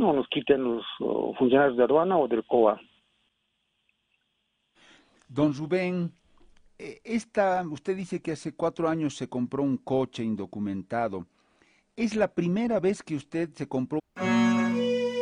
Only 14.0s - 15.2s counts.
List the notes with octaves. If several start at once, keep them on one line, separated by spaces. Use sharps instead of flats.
A#2 F#3 C#5
B4